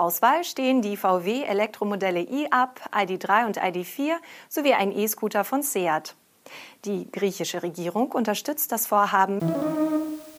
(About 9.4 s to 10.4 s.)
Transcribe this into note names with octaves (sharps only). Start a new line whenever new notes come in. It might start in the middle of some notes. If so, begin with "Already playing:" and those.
E3
E4
C#4
D#4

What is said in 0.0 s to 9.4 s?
Auswahl stehen die VW Elektromodelle i-Up, ID3 und ID4 sowie ein E-Scooter von Seat. Die griechische Regierung unterstützt das Vorhaben